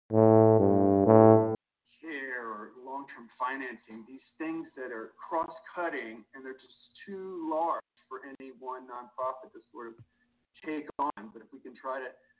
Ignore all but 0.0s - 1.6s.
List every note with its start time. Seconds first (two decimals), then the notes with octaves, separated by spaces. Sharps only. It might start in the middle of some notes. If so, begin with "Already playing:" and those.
0.13 A2
0.59 G2
1.06 A2